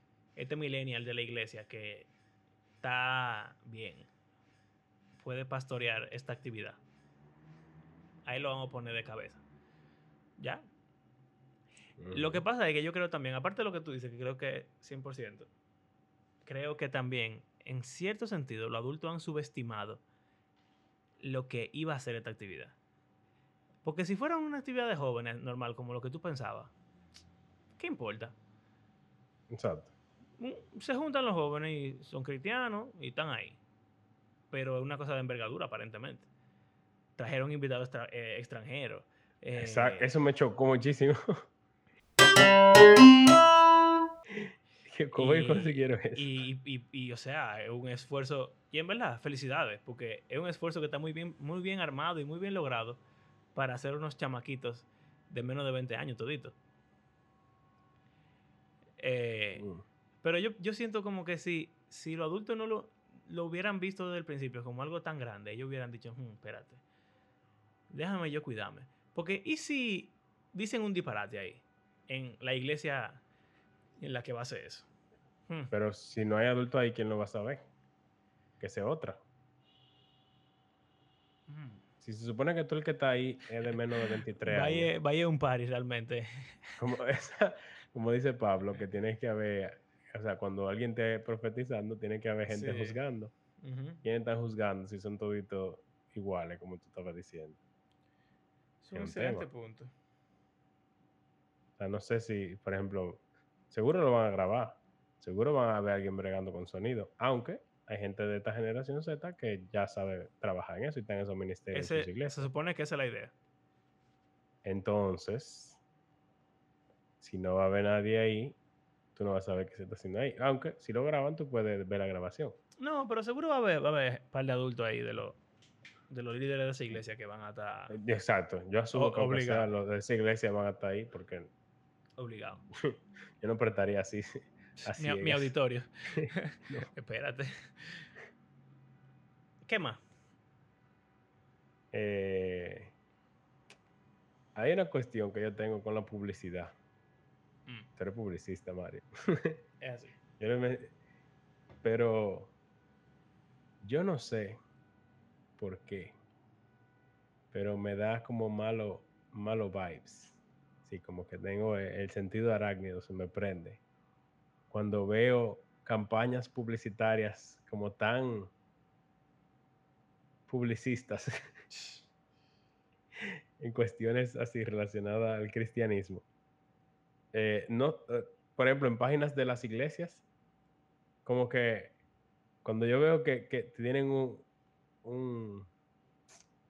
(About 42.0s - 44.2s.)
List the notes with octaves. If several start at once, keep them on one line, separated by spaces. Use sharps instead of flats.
G4
G3
G#3
C4
E4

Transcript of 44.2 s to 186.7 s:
¿Cómo y- consiguieron eso? Y, y- y, o sea, es un esfuerzo, y en verdad, felicidades, porque es un esfuerzo que está muy bien, muy bien armado y muy bien logrado para hacer unos chamaquitos de menos de 20 años toditos. Eh, Mm. pero yo, yo siento como que si, si los adultos no lo, lo hubieran visto desde el principio como algo tan grande, ellos hubieran dicho, "Hmm, espérate, déjame yo cuidarme. Porque, ¿y si dicen un disparate ahí, en la iglesia en la que va a hacer eso? Hmm. Pero si no hay adulto ahí, ¿quién lo va a saber? Que sea otra. Hmm. Si se supone que tú el que está ahí es de menos de 23 años. Vaya, vaya un party realmente. Como, esa- como dice Pablo, que tienes que haber, o sea, cuando alguien esté profetizando, tiene que haber gente Sí. juzgando. ¿Quién está juzgando si son toditos iguales, como tú estabas diciendo? Es un excelente tema. punto. O sea, no sé si, por ejemplo, seguro lo van a grabar, seguro van a ver a alguien bregando con sonido, aunque hay gente de esta generación Z que ya sabe trabajar en eso y está en esos ministerios en Ese, iglesias. se supone que esa es la idea. Entonces, si no va a haber nadie ahí, tú no vas a saber qué se está haciendo ahí. Aunque si lo graban, tú puedes ver la grabación. No, pero seguro va a haber, va a haber un par de adultos ahí de los, de los líderes de esa iglesia que van a estar Exacto. Yo asumo que sea obligado. los de esa iglesia van a estar ahí porque obligados. yo no prestaría así. así Mi, auditorio. Espérate. ¿Qué más? Eh, hay una cuestión que yo tengo con la publicidad. Mm, Tú eres publicista, Mario. es así. Yo le me- Pero yo no sé por qué, pero me da como malo, malo vibes. Sí, como que tengo el, el sentido arácnido, se me prende. Cuando veo campañas publicitarias como tan publicistas en cuestiones así relacionadas al cristianismo. Eh, no, eh, por ejemplo, en páginas de las iglesias, como que cuando yo veo que tienen un, un-